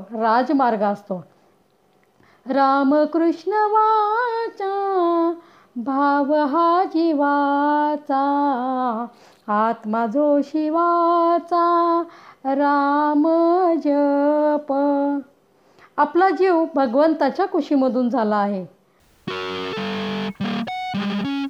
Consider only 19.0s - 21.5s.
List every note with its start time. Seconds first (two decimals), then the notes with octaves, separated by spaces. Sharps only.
19.28 F#4 A#4
19.73 G3 A4
20.41 G3 A#3
20.68 F#5
20.94 G3 G#3
21.25 C#4